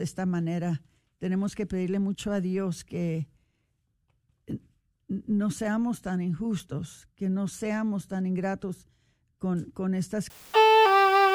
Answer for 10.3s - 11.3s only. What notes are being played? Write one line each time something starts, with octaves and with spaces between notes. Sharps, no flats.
A4
G4